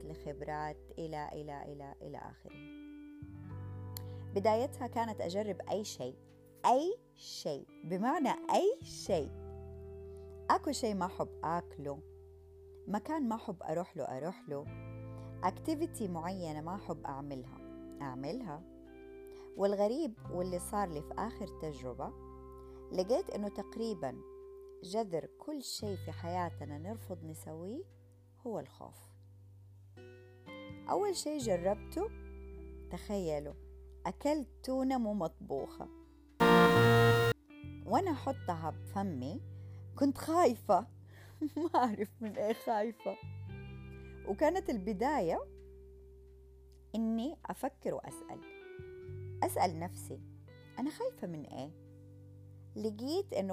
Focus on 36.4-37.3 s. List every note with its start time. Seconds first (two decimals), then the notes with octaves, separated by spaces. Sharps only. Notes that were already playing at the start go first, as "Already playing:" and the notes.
Already playing: F3 A#3 D4 A#4
36.76 A#2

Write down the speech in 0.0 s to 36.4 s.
لخبرات إلى إلى إلى إلى آخره. بدايتها كانت أجرب أي شيء. أي شيء. بمعنى أي شيء. أكو شيء ما أحب أكله. مكان ما أحب أروح له أروح له. أكتيفيتي معينة ما أحب أعملها. أعملها. والغريب واللي صار لي في آخر تجربة لقيت إنه تقريبا جذر كل شيء في حياتنا نرفض نسويه هو الخوف. أول شيء جربته تخيلوا أكلت تونة مو مطبوخة.